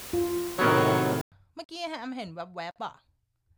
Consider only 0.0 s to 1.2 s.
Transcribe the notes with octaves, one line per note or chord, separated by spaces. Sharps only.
F4
A2 C3 D#3 F#3 B3 A#4 C#5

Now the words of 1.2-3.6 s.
เมื่อกี้แอมเห็นแวบๆอะ